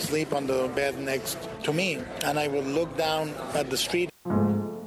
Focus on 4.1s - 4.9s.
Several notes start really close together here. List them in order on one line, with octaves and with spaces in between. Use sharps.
F3 G#2 A3